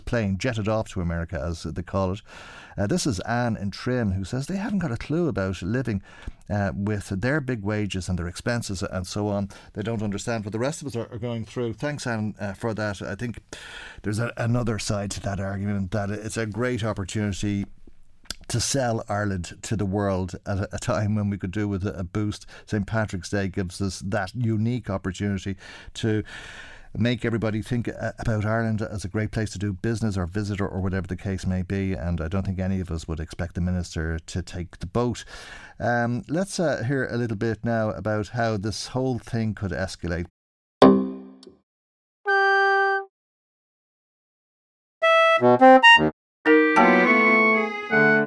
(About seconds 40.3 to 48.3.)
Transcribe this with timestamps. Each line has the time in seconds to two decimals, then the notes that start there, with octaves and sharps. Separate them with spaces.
40.82 C2
42.27 G4 G6
45.03 E5
45.41 B2
45.61 C4
45.83 A#5
45.98 D#2
46.46 D#4 G4 A#4
46.76 F#3 A#3 B3 E4 F4 G5 A5
47.06 A3 C#6
47.53 G#4
47.91 D3 A3 F#5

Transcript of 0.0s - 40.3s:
plane, jetted off to America, as they call it. Uh, this is Anne in Trim, who says they haven't got a clue about living uh, with their big wages and their expenses and so on. They don't understand what the rest of us are, are going through. Thanks, Anne, uh, for that. I think there's a, another side to that argument that it's a great opportunity to sell Ireland to the world at a, time when we could do with a boost. St Patrick's Day gives us that unique opportunity to make everybody think uh, about Ireland as a great place to do business or visit or, or whatever the case may be. And I don't think any of us would expect the minister to take the boat. Um, let's uh, hear a little bit now about how this whole thing could escalate